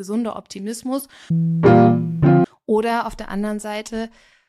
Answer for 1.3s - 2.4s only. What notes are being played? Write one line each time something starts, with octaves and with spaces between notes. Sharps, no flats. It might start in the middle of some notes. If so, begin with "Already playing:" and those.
Already playing: E3
A#2 G3 A#3 F4
D3 F3 C4 F4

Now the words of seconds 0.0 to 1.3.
gesunder Optimismus,